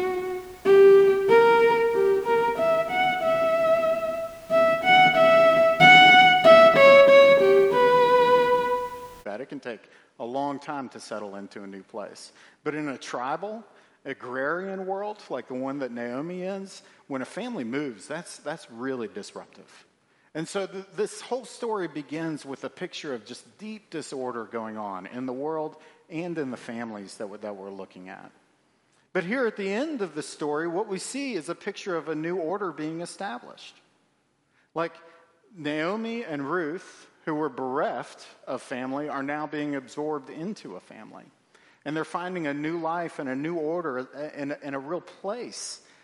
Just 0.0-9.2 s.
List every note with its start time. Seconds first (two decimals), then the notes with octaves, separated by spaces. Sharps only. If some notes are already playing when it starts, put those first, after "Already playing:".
Already playing: F#4
0.66 G4
1.29 A#4
1.94 G4
2.26 A#4
2.58 E5
2.91 F#5
3.23 E5
4.51 E5
4.84 F#5
5.16 E5
5.80 F#5
6.44 E5
6.77 C#5
7.09 C#5
7.41 G4
7.73 B4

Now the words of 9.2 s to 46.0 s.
that. It can take a long time to settle into a new place. But in a tribal, agrarian world, like the one that Naomi is, when a family moves, that's, that's really disruptive. And so th- this whole story begins with a picture of just deep disorder going on in the world and in the families that, that we're looking at. But here at the end of the story, what we see is a picture of a new order being established. Like Naomi and Ruth, who were bereft of family, are now being absorbed into a family. And they're finding a new life and a new order and, and a real place